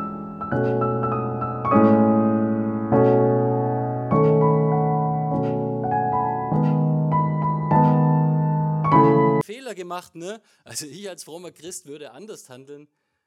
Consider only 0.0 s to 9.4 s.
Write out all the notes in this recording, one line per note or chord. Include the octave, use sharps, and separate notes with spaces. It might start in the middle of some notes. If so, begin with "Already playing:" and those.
Already playing: E3 G#3 C#4 E6
E6
B2 A3 C#4 F#6
E6
E6
D#6
E6
C#6
A2 G#3 C#4 D#6
B2 A3 C#4
D#3 A3 C#4 C#6
B5
F#5
B2 A3 C#4
F#5
G#5
B5
A5
D#3 G#3 B3
B5
B5
D#3 G#3 B3 A5
C#6
C#3 E3 A3 B5